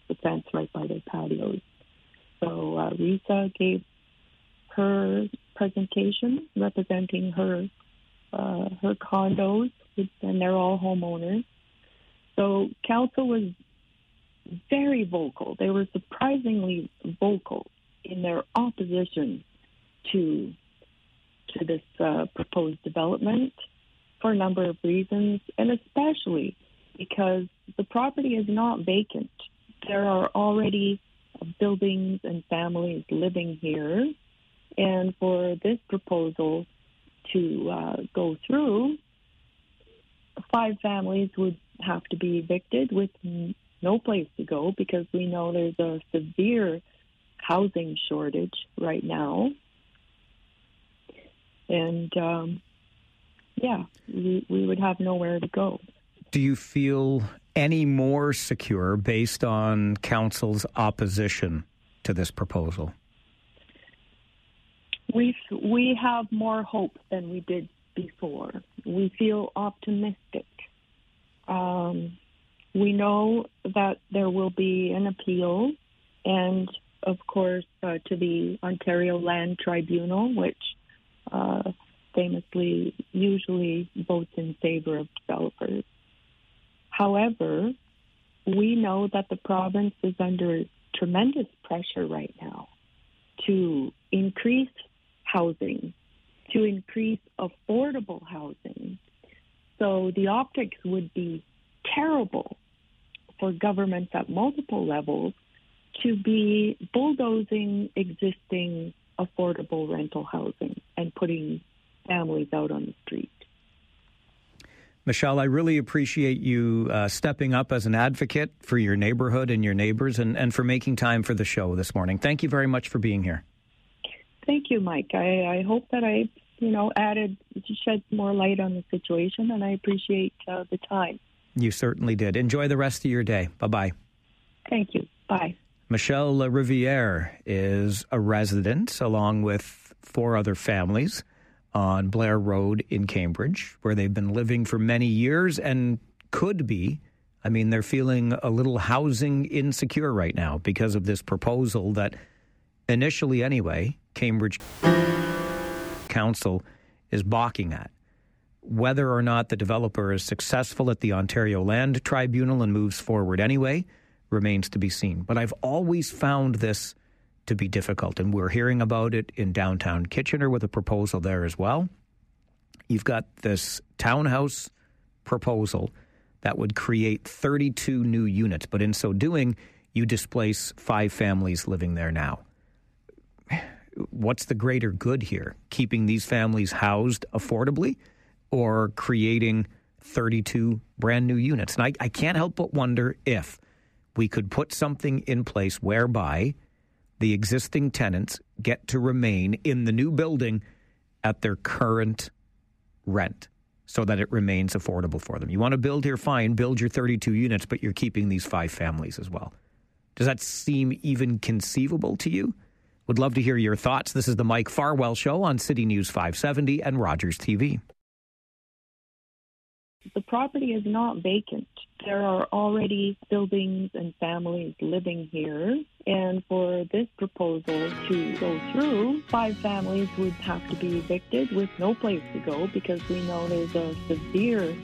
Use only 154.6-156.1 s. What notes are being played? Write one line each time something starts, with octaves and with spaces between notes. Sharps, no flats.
G2 E3 F3 A#6